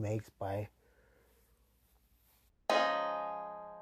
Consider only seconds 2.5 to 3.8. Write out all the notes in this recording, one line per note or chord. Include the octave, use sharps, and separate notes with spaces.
F3 G#3 C#4 D#4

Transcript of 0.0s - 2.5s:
makes, by